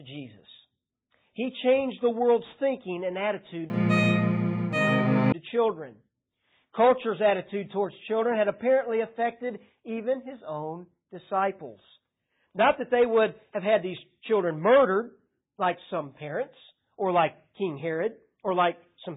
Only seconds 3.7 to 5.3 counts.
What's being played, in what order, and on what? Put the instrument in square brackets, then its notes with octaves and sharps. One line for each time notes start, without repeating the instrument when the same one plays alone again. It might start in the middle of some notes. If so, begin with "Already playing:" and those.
Already playing: [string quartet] A#2 F3 G#3
D#5
C3 D#3 G#3 D#5